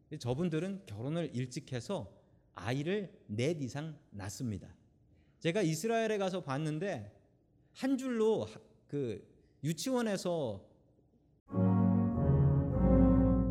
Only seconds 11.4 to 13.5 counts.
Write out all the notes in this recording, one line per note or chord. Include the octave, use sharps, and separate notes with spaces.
G#2 F#3 A#3 C#4
F1 D#2 C#3
A#1 G#2 F#3 C4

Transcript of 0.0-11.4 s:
저분들은 결혼을 일찍 해서 아이를 넷 이상 낳습니다. 제가 이스라엘에 가서 봤는데 한 줄로 그 유치원에서